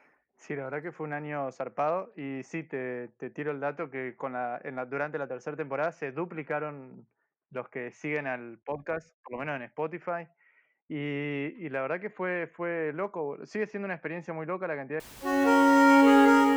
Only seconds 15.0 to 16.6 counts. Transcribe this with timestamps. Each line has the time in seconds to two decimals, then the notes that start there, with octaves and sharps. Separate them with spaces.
15.24 C#4 F#4
15.45 A#4
16.06 G#4
16.26 A#4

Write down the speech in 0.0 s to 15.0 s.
Sí, la verdad que fue un año zarpado y sí, te, te tiro el dato que durante la tercera temporada se duplicaron los que siguen al podcast, por lo menos en Spotify. Y, la verdad que fue, fue loco, sigue siendo una experiencia muy loca la cantidad